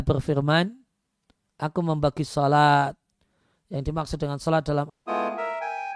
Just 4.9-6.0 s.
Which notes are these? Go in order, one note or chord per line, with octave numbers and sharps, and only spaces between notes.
G#3 A3 B3 E4 F4 D#6
A#4 E5
G5 G#5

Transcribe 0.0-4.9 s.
berfirman, aku membagi salat. Yang dimaksud dengan salat dalam